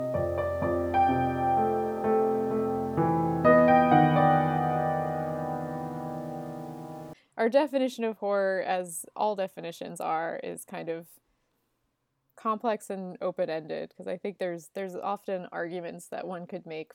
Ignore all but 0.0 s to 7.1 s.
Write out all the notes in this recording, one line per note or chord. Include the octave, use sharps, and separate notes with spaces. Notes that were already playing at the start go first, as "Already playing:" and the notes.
Already playing: C3 D#5
F2 D5
D5
F2 D5
G5
C3
A3
A3
A3
E3
B3 D#5
G5
D#3 F#5
D5